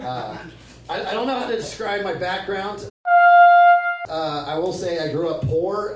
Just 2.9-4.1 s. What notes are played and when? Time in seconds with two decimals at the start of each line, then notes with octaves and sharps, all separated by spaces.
3.07 F5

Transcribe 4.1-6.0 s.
Uh, I will say I grew up poor.